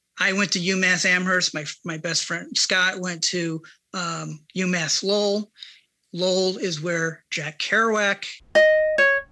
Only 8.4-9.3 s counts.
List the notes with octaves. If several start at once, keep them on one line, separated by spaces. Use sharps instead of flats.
D#5
C#5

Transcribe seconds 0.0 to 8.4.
I went to UMass Amherst. My my best friend Scott went to um, UMass Lowell. Lowell is where Jack Kerouac